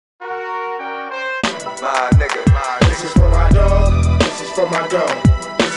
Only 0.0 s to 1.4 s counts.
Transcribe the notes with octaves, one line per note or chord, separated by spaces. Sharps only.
F#4 A#4
C#4 F#4 A#4 D5 G5
C5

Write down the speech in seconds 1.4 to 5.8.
My nigga, my This is for my dog. This is for my dog.